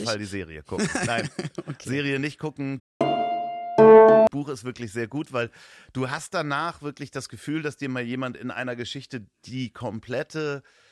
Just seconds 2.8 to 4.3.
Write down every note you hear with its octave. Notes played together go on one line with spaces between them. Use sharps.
F5
A3
A5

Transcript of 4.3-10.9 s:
Buch ist wirklich sehr gut, weil du hast danach wirklich das Gefühl, dass dir mal jemand in einer Geschichte die komplette